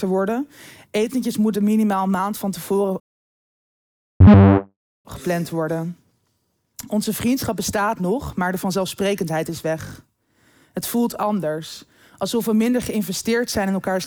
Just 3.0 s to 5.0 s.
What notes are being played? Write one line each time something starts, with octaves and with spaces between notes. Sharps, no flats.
F#2
G#3
G2